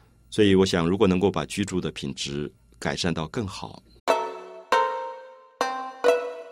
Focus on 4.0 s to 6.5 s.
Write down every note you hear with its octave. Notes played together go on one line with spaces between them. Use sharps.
F#3 A4 E5
A4 A#4 C5
C4
B4 D#5 E5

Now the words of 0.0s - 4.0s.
所以，我想，如果能够把居住的品质，改善到更好、